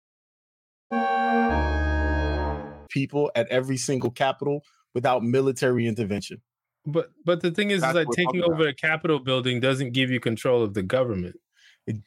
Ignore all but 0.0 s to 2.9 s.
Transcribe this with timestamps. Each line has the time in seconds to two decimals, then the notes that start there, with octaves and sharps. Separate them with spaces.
0.91 A#3 C#5 G5
1.49 D2 D#4 G#5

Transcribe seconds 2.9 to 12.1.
people at every single capital without military intervention. But but the thing is, is That's like what taking talking over a Capitol building doesn't give you control of the government. It